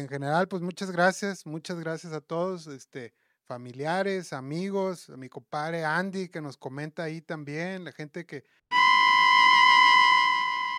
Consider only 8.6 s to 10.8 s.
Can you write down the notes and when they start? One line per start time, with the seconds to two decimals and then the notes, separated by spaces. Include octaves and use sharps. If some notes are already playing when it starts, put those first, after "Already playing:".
8.73 B5 C6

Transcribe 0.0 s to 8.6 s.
Y, en general, pues muchas gracias, muchas gracias a todos, este, familiares, amigos, a mi compadre Andy que nos comenta ahí también, la gente que